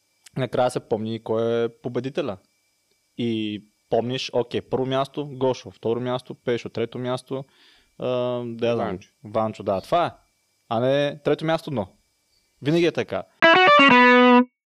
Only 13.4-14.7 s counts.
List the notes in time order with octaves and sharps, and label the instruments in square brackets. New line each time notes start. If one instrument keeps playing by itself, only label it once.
[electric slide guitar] E4
F#4
D5
C#4
B3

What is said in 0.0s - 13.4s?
накрая се помни кой е победителя. И помниш, окей, първо място Гошо, второ място Пешо, трето място а, да, Ванчо. Ванчо, да, това е. А не трето място, но. Винаги е така.